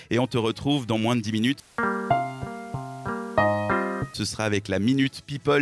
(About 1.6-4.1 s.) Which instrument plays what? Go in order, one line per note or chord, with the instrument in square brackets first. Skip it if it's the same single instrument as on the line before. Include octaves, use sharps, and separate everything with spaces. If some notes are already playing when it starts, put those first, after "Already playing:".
[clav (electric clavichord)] G3 A#3
[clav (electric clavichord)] C3 [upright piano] F5
[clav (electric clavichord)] G3 A#3
C3
G3 A#3
[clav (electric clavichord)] G#2 [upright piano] D#5
[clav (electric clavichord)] G3 C4 F4 C5